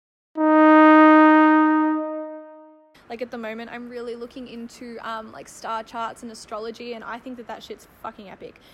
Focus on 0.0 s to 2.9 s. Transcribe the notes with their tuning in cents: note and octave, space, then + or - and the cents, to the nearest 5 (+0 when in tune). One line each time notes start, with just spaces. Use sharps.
D#4 -5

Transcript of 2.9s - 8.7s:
Like at the moment, I'm really looking into um, like star charts and astrology, and I think that that shit's fucking epic.